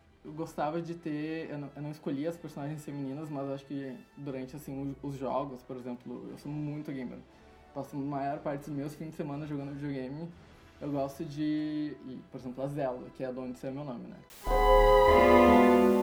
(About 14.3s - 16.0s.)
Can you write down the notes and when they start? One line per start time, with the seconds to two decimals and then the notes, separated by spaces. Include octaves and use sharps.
14.47 D#1 G#4 C5 F#5 B5
15.07 D#2 B3 F4 D5 E5
15.48 G#3 F#4 D5 A5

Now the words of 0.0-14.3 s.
eu gostava de ter... Eu não, eu não escolhia as personagens femininas, mas acho que durante, assim, os, os jogos, por exemplo, eu sou muito gamer. Passo a maior parte dos meus fins de semana jogando videogame. Eu gosto de... por exemplo, a Zelda, que é de onde é meu nome, né?